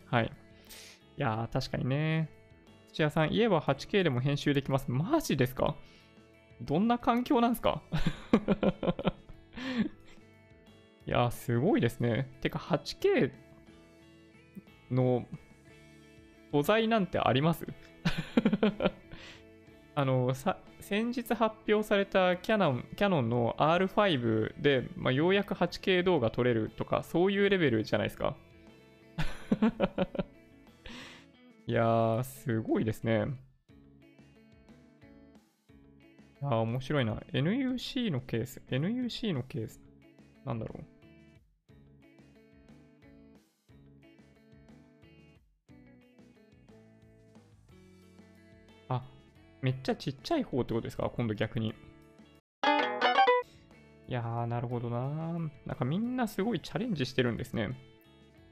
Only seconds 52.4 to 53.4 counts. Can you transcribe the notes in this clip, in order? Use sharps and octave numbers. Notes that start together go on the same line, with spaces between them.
D4 G#4
B2 G#3
B3 F4 B4 F#5
C#5 G5
B4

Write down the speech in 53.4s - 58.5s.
いやー、なるほどなーなんかみんなすごいチャレンジしてるんですね。